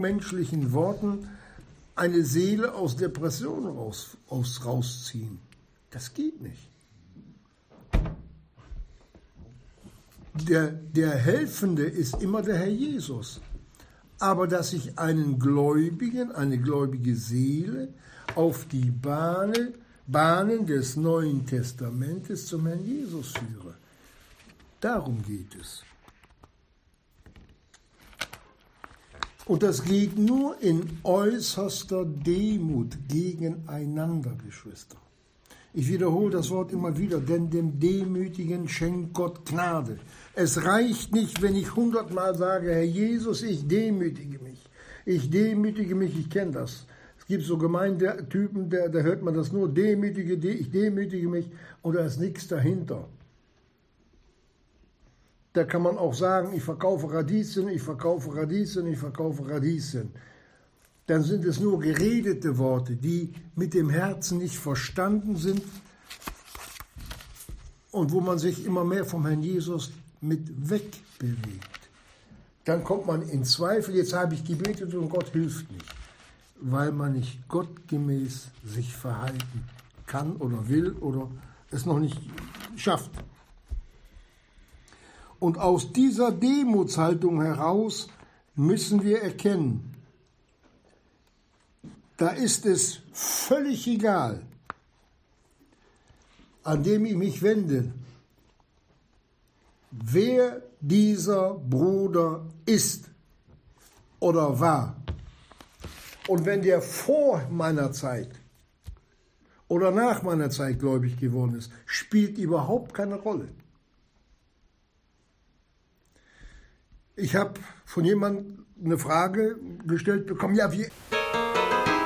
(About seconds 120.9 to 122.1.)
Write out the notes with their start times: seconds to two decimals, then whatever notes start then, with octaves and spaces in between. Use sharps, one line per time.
121.12 A4 A#4 C#5 D#5 G#5
121.34 A#3
121.54 F#3 F4 A4 B4 D#5
121.71 B3 G#4 C5
121.86 G#3 C4 D#4 E4 G4 G#5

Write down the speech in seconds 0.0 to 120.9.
menschlichen Worten eine Seele aus Depression raus, aus, rausziehen. Das geht nicht. Der, der Helfende ist immer der Herr Jesus. Aber dass ich einen Gläubigen, eine gläubige Seele auf die Bahne, Bahnen des Neuen Testamentes zum Herrn Jesus führe. Darum geht es. Und das geht nur in äußerster Demut gegeneinander, Geschwister. Ich wiederhole das Wort immer wieder, denn dem Demütigen schenkt Gott Gnade. Es reicht nicht, wenn ich hundertmal sage, Herr Jesus, ich demütige mich. Ich demütige mich, ich kenne das. Es gibt so Gemeindetypen, da, da hört man das nur, demütige, ich demütige mich und da ist nichts dahinter. Da kann man auch sagen, ich verkaufe Radieschen, ich verkaufe Radieschen, ich verkaufe Radieschen dann sind es nur geredete Worte, die mit dem Herzen nicht verstanden sind und wo man sich immer mehr vom Herrn Jesus mit wegbewegt. Dann kommt man in Zweifel, jetzt habe ich gebetet und Gott hilft nicht, weil man nicht gottgemäß sich verhalten kann oder will oder es noch nicht schafft. Und aus dieser Demutshaltung heraus müssen wir erkennen, da ist es völlig egal, an dem ich mich wende, wer dieser Bruder ist oder war. Und wenn der vor meiner Zeit oder nach meiner Zeit gläubig geworden ist, spielt überhaupt keine Rolle. Ich habe von jemandem eine Frage gestellt bekommen, ja, wie,